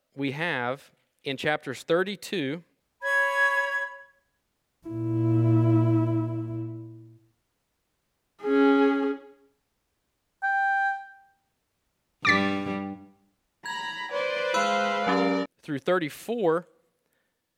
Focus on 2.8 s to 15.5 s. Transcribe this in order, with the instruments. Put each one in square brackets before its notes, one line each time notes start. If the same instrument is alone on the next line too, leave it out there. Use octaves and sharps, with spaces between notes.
[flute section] C#5 B5 G#6
[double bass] A#2 E4
[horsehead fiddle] C#4 G#4
[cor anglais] G5
[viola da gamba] G2 G3 [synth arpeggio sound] D6 A6 B6
[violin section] A#5 [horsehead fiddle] B5 [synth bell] G#6
[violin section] B4 C5 [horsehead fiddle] D5
[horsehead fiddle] G#3 F5 [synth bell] B5 E6 F#6
[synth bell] F#3 C#4 G4 [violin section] A#4 D5